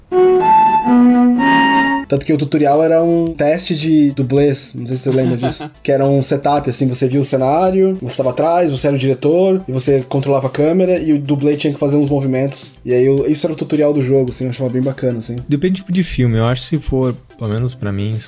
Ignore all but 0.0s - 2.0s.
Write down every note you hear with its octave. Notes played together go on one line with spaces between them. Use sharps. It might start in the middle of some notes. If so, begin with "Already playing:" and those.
F#4
A5
B3
C#4 A#5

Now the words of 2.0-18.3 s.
Tanto que o tutorial era um teste de dublês, não sei se você lembra disso. que era um setup, assim, você via o cenário, você estava atrás, você era o diretor, e você controlava a câmera, e o dublê tinha que fazer uns movimentos. E aí eu, isso era o tutorial do jogo, assim, eu achava bem bacana, assim. Depende do tipo de filme, eu acho que se for pelo menos para mim, se